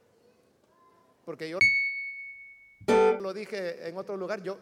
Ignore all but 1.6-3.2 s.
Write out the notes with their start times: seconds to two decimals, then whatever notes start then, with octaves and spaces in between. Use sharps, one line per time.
1.61 C#7
2.88 G3 B3 A4